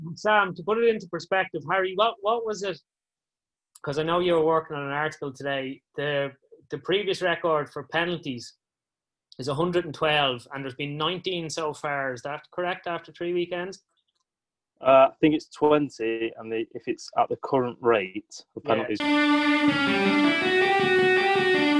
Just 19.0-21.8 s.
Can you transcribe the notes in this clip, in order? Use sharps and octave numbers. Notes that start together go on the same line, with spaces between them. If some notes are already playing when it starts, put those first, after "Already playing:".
Already playing: D4
C#4
G3
D4
E4
F#4
G4
F#4
F#4
G4
F#4
D4